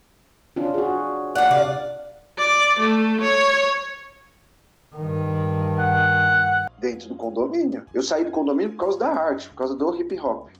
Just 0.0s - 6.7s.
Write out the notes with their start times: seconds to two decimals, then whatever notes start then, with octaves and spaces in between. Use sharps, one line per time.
0.56 C#4 D4 F4
0.74 F#4 G#4
1.35 A2 D5 F#5
1.51 C3 D5 F5
2.38 D5
2.80 A3
3.22 C#5
4.95 G2 D#3
5.79 F#5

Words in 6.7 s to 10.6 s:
dentro do condomínio. Eu saí do condomínio por causa da arte, por causa do hip hop.